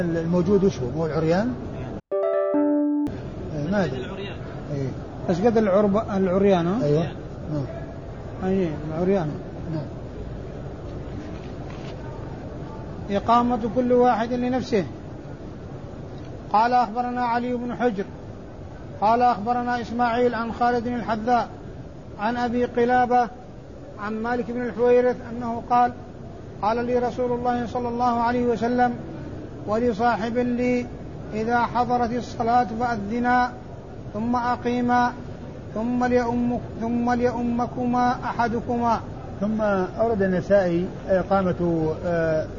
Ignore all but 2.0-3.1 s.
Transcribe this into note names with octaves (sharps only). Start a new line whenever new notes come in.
G4 D5
E5
D5
D4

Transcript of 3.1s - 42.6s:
إيه، ما أدري. إيش قد العرب العريان ها؟ أيوه. نعم. أي العريان. نعم. إقامة كل واحد لنفسه. قال أخبرنا علي بن حجر قال أخبرنا إسماعيل عن خالد بن الحذاء عن أبي قلابة عن مالك بن الحويرث أنه قال قال لي رسول الله صلى الله عليه وسلم ولصاحب لي إذا حضرت الصلاة فأذنا ثم أقيما ثم ليؤمك ثم ليؤمكما أحدكما. ثم أورد النسائي إقامة آه،